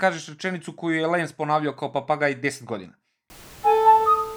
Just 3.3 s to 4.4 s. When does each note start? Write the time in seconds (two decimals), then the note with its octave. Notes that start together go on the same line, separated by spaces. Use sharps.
3.64 A4 G#5
3.85 A5
4.06 D#6